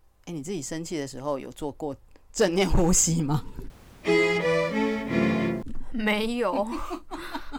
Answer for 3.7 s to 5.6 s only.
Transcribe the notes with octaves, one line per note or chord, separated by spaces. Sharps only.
F3 E4 G#4
E3 B4 D5
A3 C#4 A4
F#2 C3 E3 A3 C#4 F4